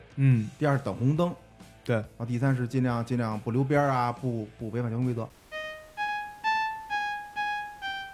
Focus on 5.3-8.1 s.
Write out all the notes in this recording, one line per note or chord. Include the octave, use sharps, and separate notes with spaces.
D#5
G#5
A5
G#5
G#5
G5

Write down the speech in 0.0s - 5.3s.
嗯，第二是等红灯，对，然后第三是尽量尽量不留边儿啊，不不违反交通规则。